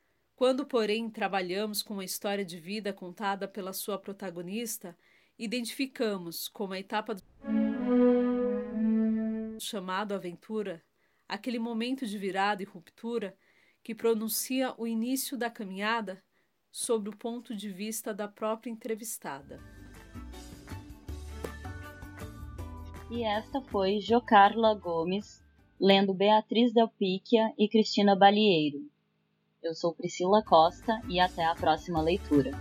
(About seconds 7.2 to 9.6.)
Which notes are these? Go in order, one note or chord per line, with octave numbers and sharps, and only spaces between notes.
A3 C#4
G#3 B3
G#3
A3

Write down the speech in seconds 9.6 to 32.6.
chamado aventura aquele momento de virada e ruptura que pronuncia o início da caminhada sob o ponto de vista da própria entrevistada. E esta foi Jocarla Gomes, lendo Beatriz Delpíquia e Cristina Balieiro. Eu sou Priscila Costa e até a próxima leitura.